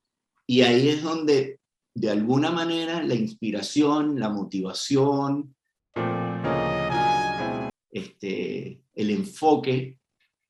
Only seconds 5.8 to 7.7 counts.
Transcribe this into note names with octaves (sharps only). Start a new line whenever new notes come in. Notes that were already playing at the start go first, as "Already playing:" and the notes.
A#2 F3 A3 C4 D5
D2 C#3 F3 A#3 C#4 D#5
C#3 F#3 A#3 D4 F4 G#5
B2 G#3 C4 E4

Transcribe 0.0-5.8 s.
Y ahí es donde, de alguna manera, la inspiración, la motivación,